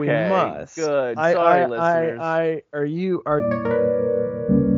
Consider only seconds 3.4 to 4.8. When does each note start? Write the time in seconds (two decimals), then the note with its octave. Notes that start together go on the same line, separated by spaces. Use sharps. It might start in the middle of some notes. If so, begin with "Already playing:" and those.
Already playing: A#2 G3 A#3 E4 D5
3.51 C#5
3.65 A#4
3.71 B4
4.48 D2 C#3 G3 A#3 C#4